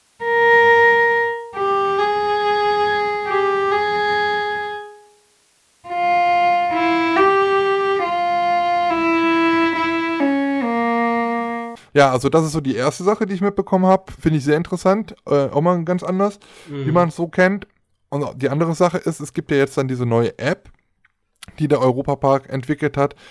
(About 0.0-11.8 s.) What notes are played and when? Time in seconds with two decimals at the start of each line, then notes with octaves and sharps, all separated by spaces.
0.25 A#4
1.56 G4
1.99 G#4
3.28 G4
3.71 G#4
5.88 F4
6.74 E4
7.17 G4
8.04 F4
8.91 E4
9.77 E4
10.20 C#4
10.63 A#3